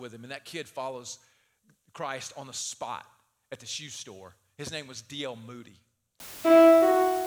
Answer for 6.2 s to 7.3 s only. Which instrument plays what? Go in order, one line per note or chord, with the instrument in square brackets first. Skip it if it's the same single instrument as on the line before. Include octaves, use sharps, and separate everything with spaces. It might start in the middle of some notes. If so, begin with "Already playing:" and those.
[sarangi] E4
F#4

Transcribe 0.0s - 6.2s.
with him. And that kid follows Christ on the spot at the shoe store. His name was D.L. Moody.